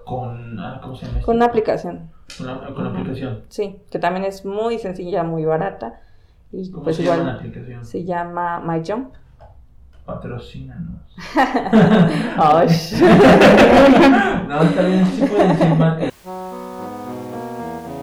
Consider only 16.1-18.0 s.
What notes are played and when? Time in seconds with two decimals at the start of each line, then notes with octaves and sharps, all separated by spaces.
16.25 F#3
16.51 B3
16.78 G#2
17.05 B2
17.32 A#3
17.59 E2
17.86 C#3